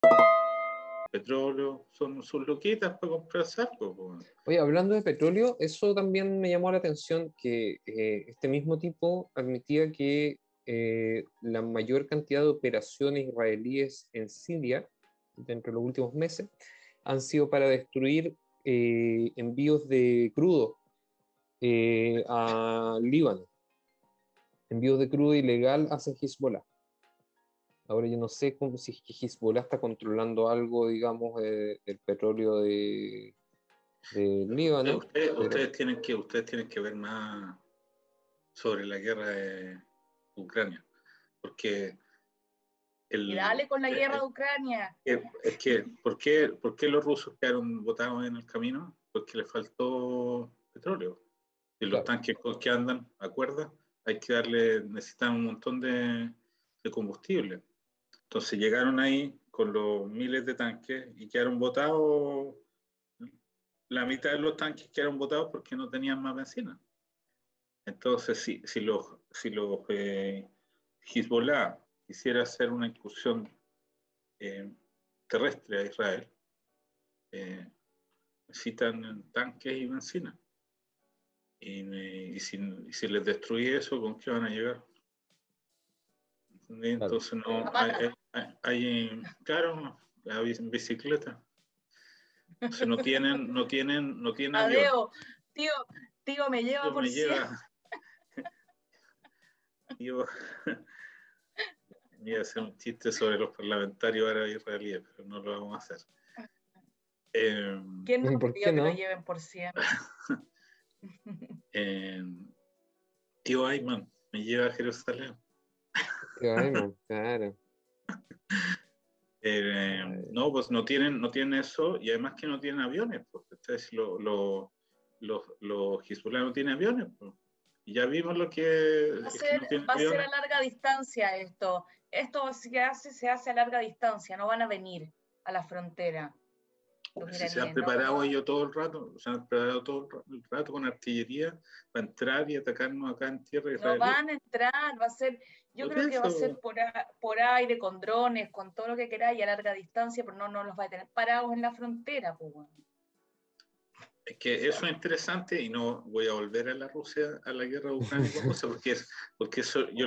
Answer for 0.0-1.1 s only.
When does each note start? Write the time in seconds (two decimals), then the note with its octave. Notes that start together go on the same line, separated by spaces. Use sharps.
0.03 E5
0.11 D#6
0.19 C6